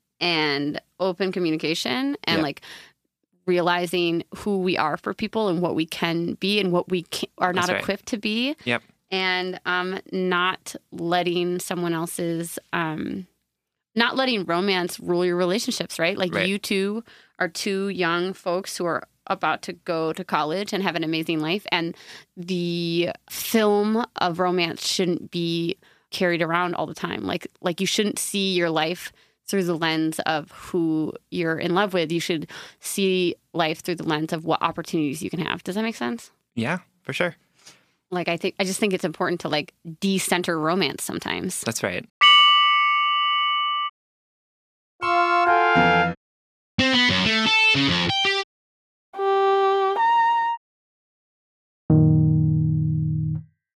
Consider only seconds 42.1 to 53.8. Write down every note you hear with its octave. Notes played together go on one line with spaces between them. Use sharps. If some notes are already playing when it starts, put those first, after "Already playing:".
D6 B6 C#7 F7 F#7
F4 F5 C6 C#6 E6
F#4 A4 F5 G5 G#5
F2 E3
C4
B3
F#2
A3
A4
C#3
F2
G5
G4
G4
A#5
F#2 A#2 D#3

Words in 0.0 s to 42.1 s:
and open communication and Yep. like realizing who we are for people and what we can be and what we ca are not right. equipped to be. Yep. And um, not letting someone else's, um, not letting romance rule your relationships, right? Like Right. you two are two young folks who are about to go to college and have an amazing life. And the film of romance shouldn't be carried around all the time. Like like you shouldn't see your life through the lens of who you're in love with. You should see life through the lens of what opportunities you can have. Does that make sense? Yeah, for sure. Like I think I just think it's important to like decenter romance sometimes. That's right.